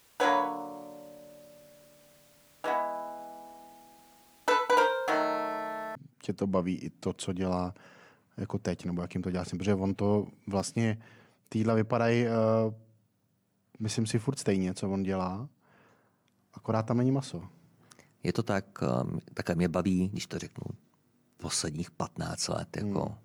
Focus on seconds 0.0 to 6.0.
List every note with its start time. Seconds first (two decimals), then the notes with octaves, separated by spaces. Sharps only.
0.20 D3 F#3 A#3 B4 C#5
2.64 E3 G#3 B3
4.48 A4 B4
4.70 B4
4.77 A#4 C5
5.08 D#3 F#3 A3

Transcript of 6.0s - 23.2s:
tě to baví i to, co dělá jako teď, nebo jakým to dělá, protože on to vlastně, týdla vypadají, uh, myslím si, furt stejně, co on dělá, akorát tam není maso. Je to tak, tak mě baví, když to řeknu, posledních 15 let, jako, hmm.